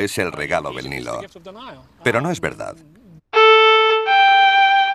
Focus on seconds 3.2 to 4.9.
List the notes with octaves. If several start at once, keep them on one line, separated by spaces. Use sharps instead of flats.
A4
G5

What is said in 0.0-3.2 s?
es el regalo del Nilo. Pero no es verdad.